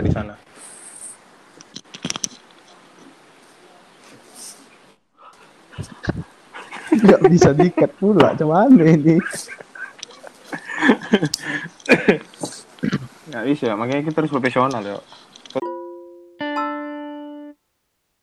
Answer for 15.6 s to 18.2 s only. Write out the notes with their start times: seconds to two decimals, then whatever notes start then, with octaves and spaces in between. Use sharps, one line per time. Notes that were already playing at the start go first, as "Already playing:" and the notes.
15.62 F4 C5
16.41 D4
16.56 A5 C6 E6